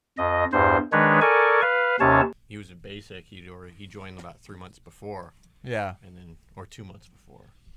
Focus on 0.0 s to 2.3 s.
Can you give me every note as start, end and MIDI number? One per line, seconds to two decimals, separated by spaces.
0.18 0.45 41
0.18 0.45 75
0.53 0.77 40
0.53 0.77 43
0.53 0.77 72
0.92 1.20 51
0.92 1.20 56
0.92 1.20 62
0.92 1.20 71
0.92 1.20 73
1.21 1.61 69
1.21 1.61 70
1.21 1.61 74
1.21 1.61 80
1.21 1.61 85
1.62 1.96 71
1.62 1.96 77
2.00 2.21 39
2.00 2.21 48
2.00 2.21 61
2.00 2.21 73
2.00 2.21 81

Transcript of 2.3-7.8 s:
He was a basic. He already he joined about three months before, Yeah. and then or two months before,